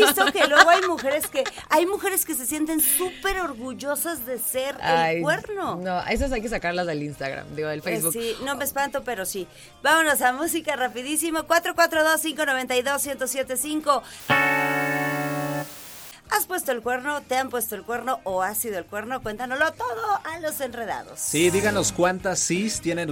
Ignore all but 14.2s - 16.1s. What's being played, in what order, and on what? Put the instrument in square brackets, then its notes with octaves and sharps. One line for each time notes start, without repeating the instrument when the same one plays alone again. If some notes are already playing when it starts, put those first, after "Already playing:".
[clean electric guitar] D3 C#4 F#4 A4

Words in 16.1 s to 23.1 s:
¿Has puesto el cuerno? ¿Te han puesto el cuerno? ¿O has sido el cuerno? Cuéntanoslo todo a los enredados. Sí, díganos cuántas sís tienen